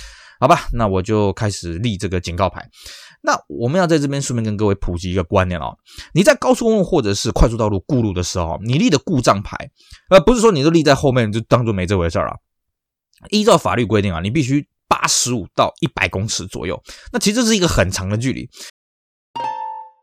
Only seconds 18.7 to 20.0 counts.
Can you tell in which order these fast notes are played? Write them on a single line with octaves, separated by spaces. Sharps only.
A#5 C5 A5